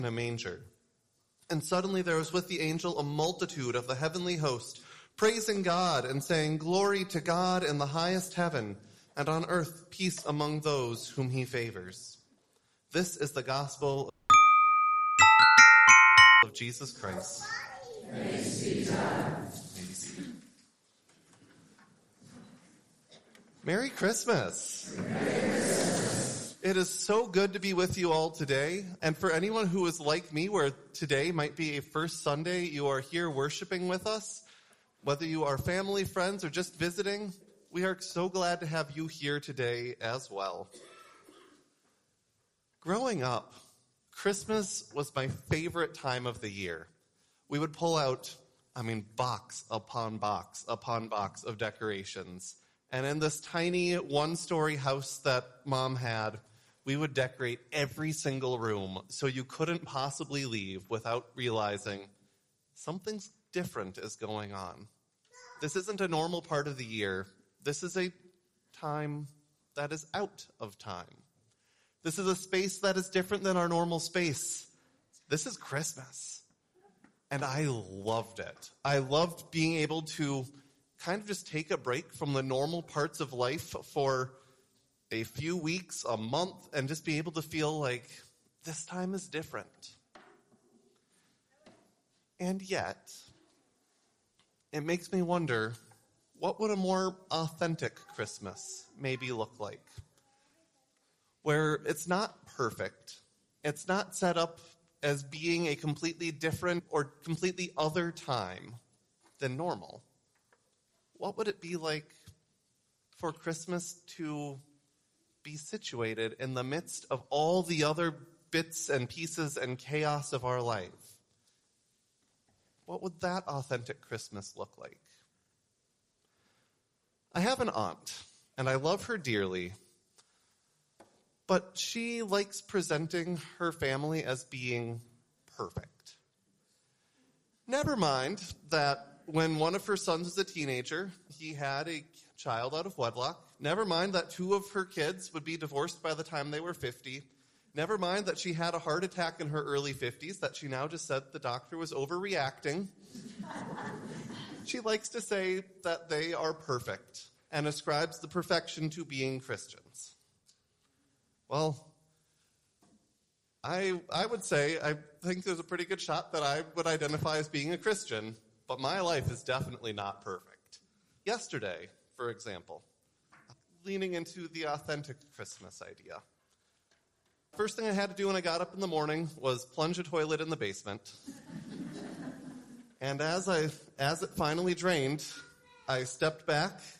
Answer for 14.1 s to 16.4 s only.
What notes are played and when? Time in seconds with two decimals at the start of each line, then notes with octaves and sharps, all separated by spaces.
14.30 D#6 D7
15.19 A5 E6 B6 E7
15.39 F6 F#6
15.58 F6 A#6 C7 D7
15.88 C6 C#7 D#7
16.17 C6 A#6 C#7 F#7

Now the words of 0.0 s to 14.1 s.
a manger. And suddenly there was with the angel a multitude of the heavenly host praising God and saying, Glory to God in the highest heaven, and on earth peace among those whom he favors. This is the gospel